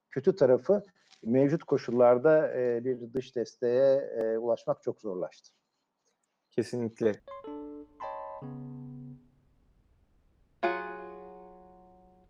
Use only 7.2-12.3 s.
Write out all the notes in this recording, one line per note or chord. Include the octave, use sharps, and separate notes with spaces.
C#5 C6
D4 A4
C#5 D#5 G5 A5 B5 C6
C#3 B3
F#3 F4 G#4 F#5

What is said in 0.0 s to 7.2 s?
Kötü tarafı mevcut koşullarda e, bir dış desteğe e, ulaşmak çok zorlaştı. Kesinlikle.